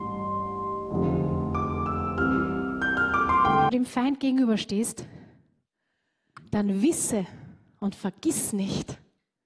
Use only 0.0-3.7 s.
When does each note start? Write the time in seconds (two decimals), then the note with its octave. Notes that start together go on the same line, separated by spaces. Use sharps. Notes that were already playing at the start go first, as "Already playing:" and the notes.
Already playing: A1 G2 E3 C6
0.91 F1 E2 D3 F3
1.55 D6
1.86 E6
2.17 C2 C3 E3 F6
2.82 G6
2.97 F6
3.14 D6
3.29 C6
3.45 D3 A3 E4 G5